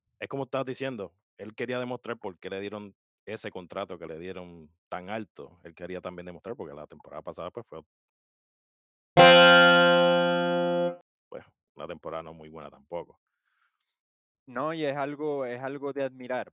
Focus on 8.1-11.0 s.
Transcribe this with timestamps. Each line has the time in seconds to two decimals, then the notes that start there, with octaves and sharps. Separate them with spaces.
9.17 F3 C4